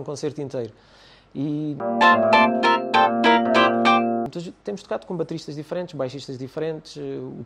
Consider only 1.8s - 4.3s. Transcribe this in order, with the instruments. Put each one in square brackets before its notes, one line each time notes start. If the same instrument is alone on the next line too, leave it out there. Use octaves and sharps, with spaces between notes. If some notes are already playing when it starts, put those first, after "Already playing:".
Already playing: [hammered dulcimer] A#2 G3
[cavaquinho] F4 C5 E5 A5
[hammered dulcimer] A2
A#2
[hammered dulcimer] C3 [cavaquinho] D5 A5 C6
[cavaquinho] F4 A#4 E5
[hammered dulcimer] A#2 [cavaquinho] A4 C5 G5
[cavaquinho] E4 A#4 F5
[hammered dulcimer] C3
[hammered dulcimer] A#2 [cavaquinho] E4 G4 C5 G5
[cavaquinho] C5 G5 D6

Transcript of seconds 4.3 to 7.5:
vezes temos tocado com bateristas diferentes, baixistas diferentes. eh, O